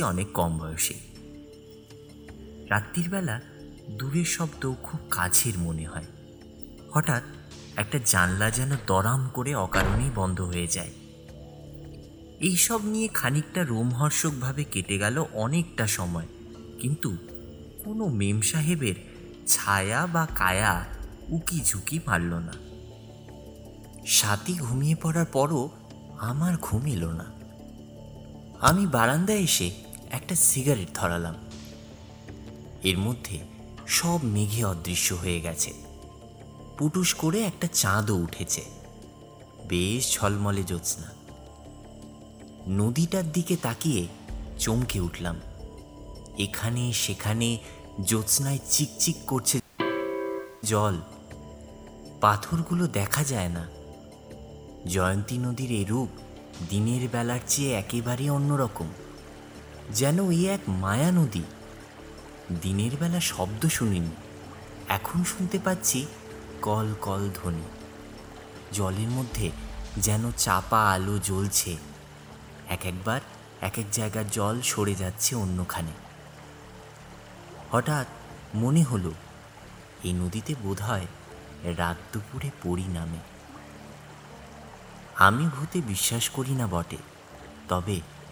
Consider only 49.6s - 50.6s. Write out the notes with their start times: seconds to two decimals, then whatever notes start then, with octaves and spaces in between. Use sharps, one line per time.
49.80 E4 G4 C5 C#5